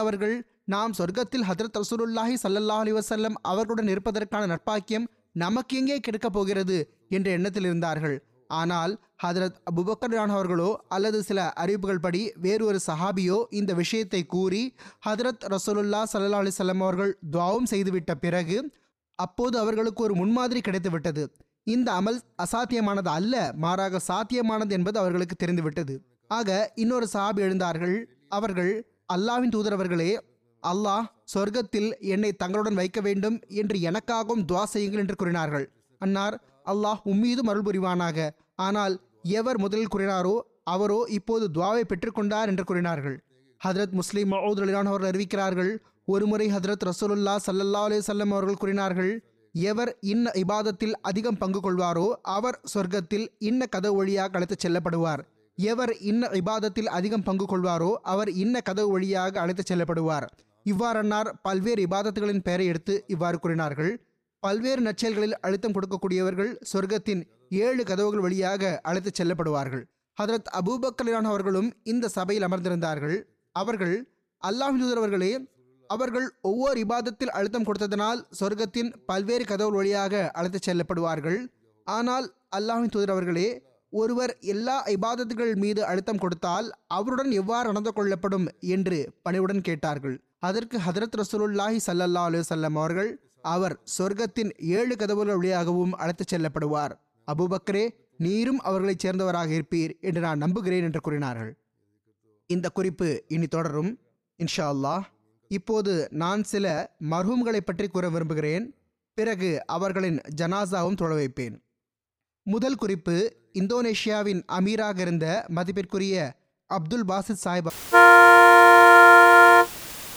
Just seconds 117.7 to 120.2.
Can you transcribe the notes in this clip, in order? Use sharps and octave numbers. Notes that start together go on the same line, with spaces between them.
F4 A#4